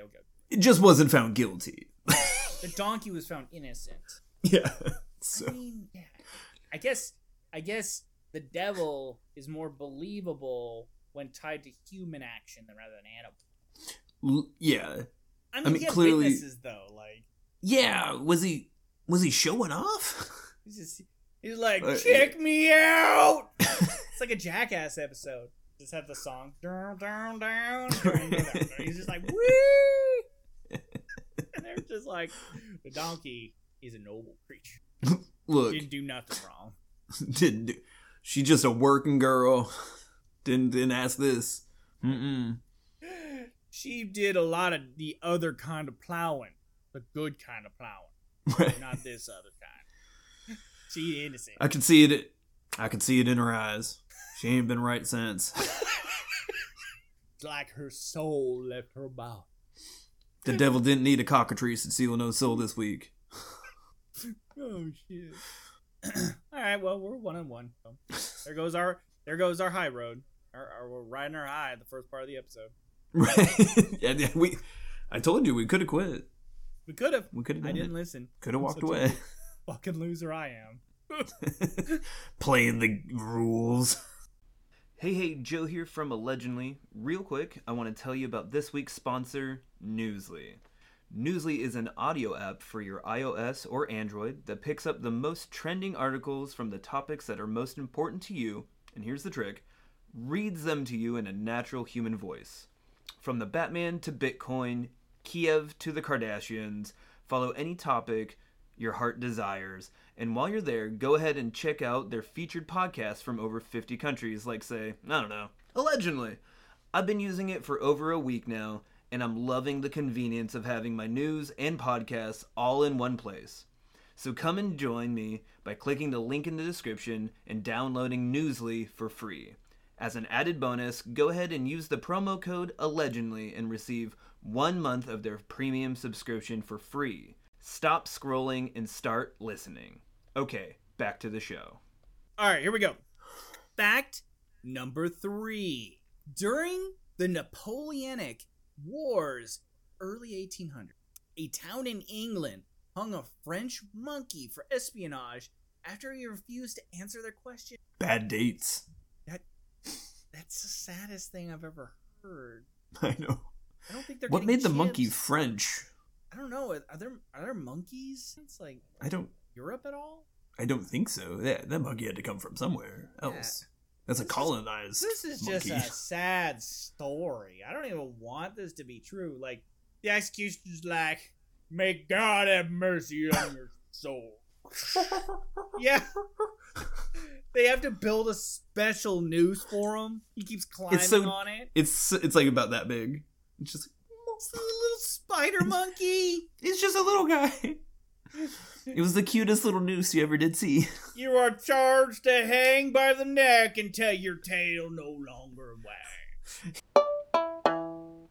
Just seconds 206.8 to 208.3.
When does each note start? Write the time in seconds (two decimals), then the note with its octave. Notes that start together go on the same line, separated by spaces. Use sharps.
206.96 D5
207.34 E4
207.66 E3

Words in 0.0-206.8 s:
Okay. It just wasn't found guilty. The donkey was found innocent. yeah. I mean, yeah. I guess. I guess the devil is more believable when tied to human action than rather than animal. yeah. I mean, mean, he had clearly- witnesses though. Like Yeah. Was he? Was he showing off? he's just he's like, Uh, check me out. it's like a Jackass episode. Just have the song down, down, down. He's just like, wee. and they're just like, the donkey is a noble creature. Look, Didn't do nothing wrong. didn't do. She just a working girl. Didn't didn't ask this. Mm-mm. She did a lot of the other kind of plowing, the good kind of plowing, not this other kind. She innocent. I can see it. I can see it in her eyes. She ain't been right since. It's like her soul left her body. The devil didn't need a cockatrice to seal no soul this week. Oh shit. All right, well we're one on one. So, there goes our there goes our high road. Our, our, we're riding our high the first part of the episode. Right? yeah, yeah, we. I told you we could have quit. We could have. We could have I didn't it. listen. Could have walked away. Fucking loser I am. Playing the rules. Hey, hey, Joe here from Allegedly. Real quick, I want to tell you about this week's sponsor, Newsly. Newsly is an audio app for your iOS or Android that picks up the most trending articles from the topics that are most important to you, and here's the trick reads them to you in a natural human voice. From the Batman to Bitcoin, Kiev to the Kardashians, follow any topic your heart desires. And while you're there, go ahead and check out their featured podcasts from over 50 countries, like, say, I don't know, Allegedly. I've been using it for over a week now, and I'm loving the convenience of having my news and podcasts all in one place. So come and join me by clicking the link in the description and downloading Newsly for free. As an added bonus, go ahead and use the promo code Allegedly and receive one month of their premium subscription for free. Stop scrolling and start listening. Okay, back to the show. All right, here we go. Fact number three. During the Napoleonic Wars, early 1800. a town in England hung a French monkey for espionage after he refused to answer their question. Bad dates. That that's the saddest thing I've ever heard. I know. I don't think they're. What made the monkey. French? I don't know. Are there are there monkeys? It's like I don't. Europe at all? I don't think so. Yeah, that monkey had to come from somewhere else. That's a colonized. This is monkey. just a sad story. I don't even want this to be true. Like the executioner's like, "May God have mercy on your soul." yeah. They have to build a special noose for him. He keeps climbing so- on it. It's it's like about that big. It's just It's a little spider monkey. it's just a little guy. It was the cutest little noose you ever did see. You are charged to hang by the neck until your tail no longer wags.